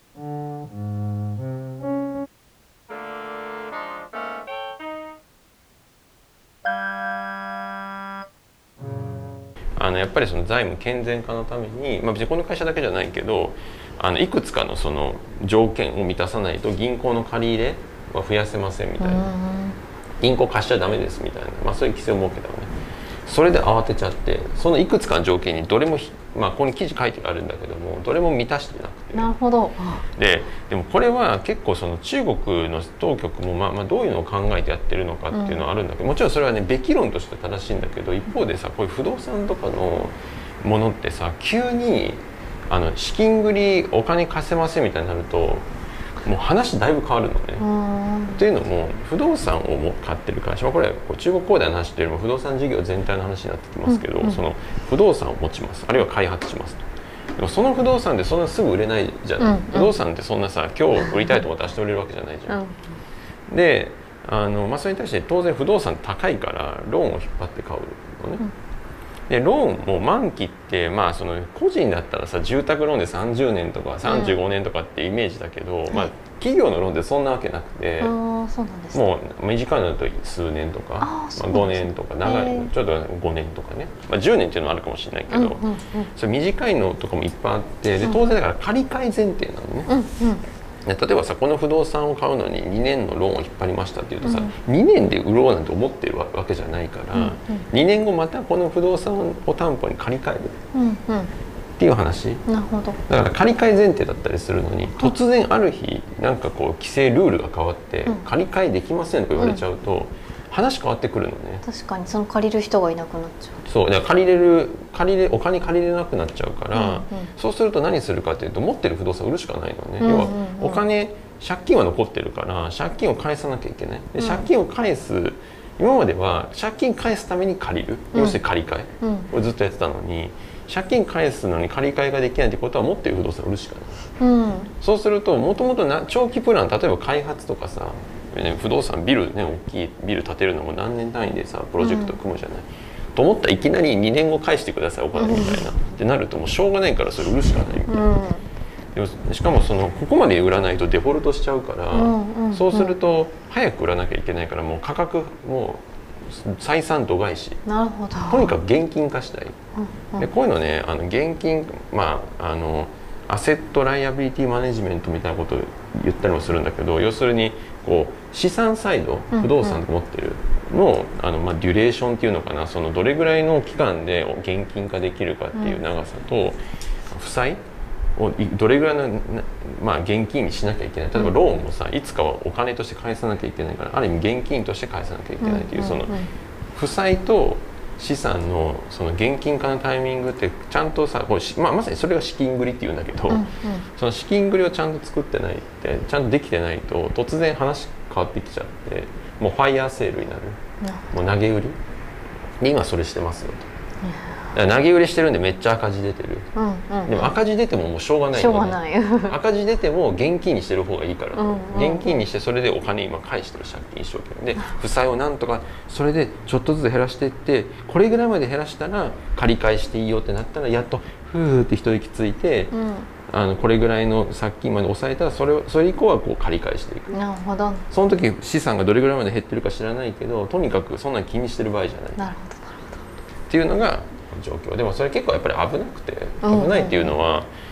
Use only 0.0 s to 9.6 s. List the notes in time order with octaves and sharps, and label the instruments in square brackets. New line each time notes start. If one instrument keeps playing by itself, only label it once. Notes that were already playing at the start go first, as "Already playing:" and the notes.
[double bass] D3
G#2
C3
C#4
[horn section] A#2 D3 A3 A#3
F3 G#3 D4 D#4
G#2 A3 A#3 C#4
A4 C#5 G5
D#4
[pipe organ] G3 G#6 [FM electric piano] F5 G6
[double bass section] F#2 A#2 C#3